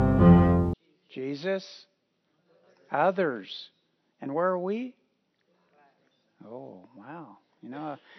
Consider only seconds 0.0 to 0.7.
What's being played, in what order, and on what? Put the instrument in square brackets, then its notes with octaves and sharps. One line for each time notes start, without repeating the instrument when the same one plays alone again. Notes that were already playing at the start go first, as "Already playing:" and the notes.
Already playing: [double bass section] G1 C3
F2 F3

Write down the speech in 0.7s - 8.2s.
Jesus others. And where are we? Oh, wow. You know,